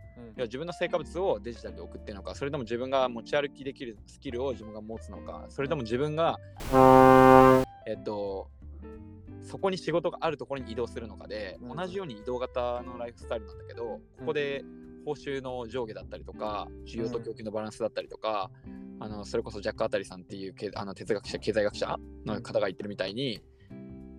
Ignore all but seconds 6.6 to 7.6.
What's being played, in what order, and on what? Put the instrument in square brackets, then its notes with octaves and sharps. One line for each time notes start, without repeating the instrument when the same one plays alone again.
[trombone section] C3